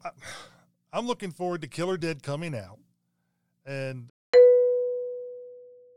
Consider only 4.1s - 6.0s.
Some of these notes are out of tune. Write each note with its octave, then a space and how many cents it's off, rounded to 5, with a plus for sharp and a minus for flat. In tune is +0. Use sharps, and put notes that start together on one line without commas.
B4 +0